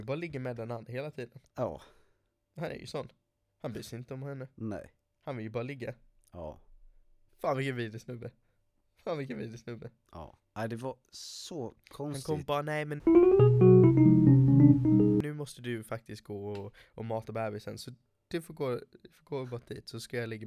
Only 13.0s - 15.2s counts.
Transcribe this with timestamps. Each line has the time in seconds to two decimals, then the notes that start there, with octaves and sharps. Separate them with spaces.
13.07 E4
13.15 F4
13.23 F#4
13.31 G4
13.39 B2 G#4
13.61 F#3 F#4
13.83 C3 E4
13.97 D#4
14.06 F3 G#3
14.27 C3 C#4
14.48 D#3 G#3 C#4
14.60 D4
14.70 B2 C#4
14.85 D#4
14.92 G3
15.00 G#4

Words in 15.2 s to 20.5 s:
nu måste du faktiskt gå och, och mata bebisen så du får gå, får gå bort dit så ska jag ligga